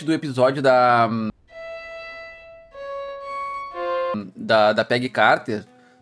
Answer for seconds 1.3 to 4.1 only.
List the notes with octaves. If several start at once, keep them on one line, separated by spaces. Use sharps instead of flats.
E5
C#5
C#6
F4 C5